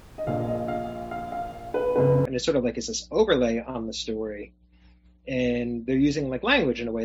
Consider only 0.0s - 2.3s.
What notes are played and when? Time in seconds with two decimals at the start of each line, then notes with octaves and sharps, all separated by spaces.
0.18 D#5
0.27 A#1 A#2 F3 F5
0.48 D#5
0.68 F5
1.11 F5
1.32 F5
1.74 B4
1.96 F#1 F2 C#3 B4